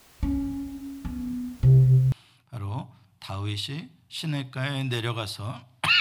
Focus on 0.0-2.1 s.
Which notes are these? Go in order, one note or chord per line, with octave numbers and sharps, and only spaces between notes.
C#4
B3
C3